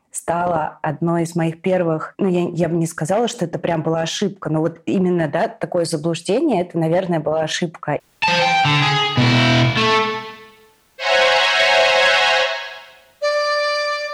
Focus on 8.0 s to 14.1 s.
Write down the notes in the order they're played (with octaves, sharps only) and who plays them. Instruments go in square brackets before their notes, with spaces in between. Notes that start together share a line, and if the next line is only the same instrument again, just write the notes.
[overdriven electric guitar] C5 A5
G5
D3
G#4
B2 E4
A3
[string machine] C5 C#5 E5 F#5 G#5 A#5
[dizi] D5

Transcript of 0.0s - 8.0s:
стало одной из моих первых, ну, я, я бы не сказала, что это прям была ошибка, но вот именно, да, такое заблуждение, это, наверное, была ошибка.